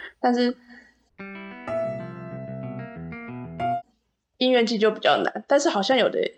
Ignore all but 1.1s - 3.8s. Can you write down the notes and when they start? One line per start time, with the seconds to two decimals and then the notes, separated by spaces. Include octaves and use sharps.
1.20 G3
1.35 E4
1.51 B3
1.67 A#2 E5
1.84 C2
2.00 F3
2.16 C2
2.31 C2
2.48 C2
2.63 B2
2.79 A#3
2.96 E2
3.12 A#3
3.28 B2
3.44 E2
3.60 B2 F5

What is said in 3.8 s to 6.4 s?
音乐季就比较难，但是好像有的